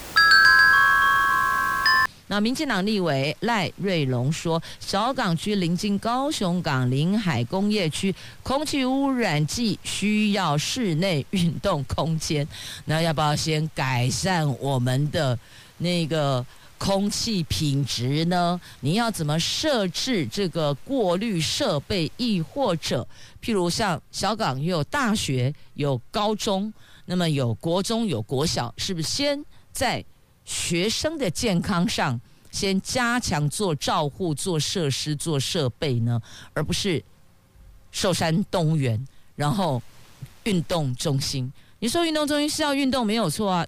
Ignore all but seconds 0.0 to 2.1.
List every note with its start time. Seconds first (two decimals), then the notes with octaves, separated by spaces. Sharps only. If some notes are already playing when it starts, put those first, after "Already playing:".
0.16 E6 G#6
0.31 G6
0.45 C6 G#6
0.59 G#6
0.73 C#6
1.02 C#6
1.30 C6
1.58 G6
1.86 C6 A6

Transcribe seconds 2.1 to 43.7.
那民进党立委赖瑞隆说，小港区临近高雄港临海工业区，空气污染季需要室内运动空间。那要不要先改善我们的那个空气品质呢？你要怎么设置这个过滤设备？亦或者，譬如像小港也有大学、有高中，那么有国中、有国小，是不是先在？学生的健康上，先加强做照护、做设施、做设备呢，而不是寿山动物园，然后运动中心。你说运动中心是要运动没有错啊？